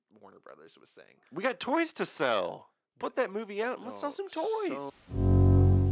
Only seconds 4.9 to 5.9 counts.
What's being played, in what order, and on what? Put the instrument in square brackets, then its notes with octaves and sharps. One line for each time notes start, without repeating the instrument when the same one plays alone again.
[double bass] F#1 F#2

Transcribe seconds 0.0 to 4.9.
Warner Brothers was saying. We got toys to sell. Put that movie out and let's sell Oh, some toys.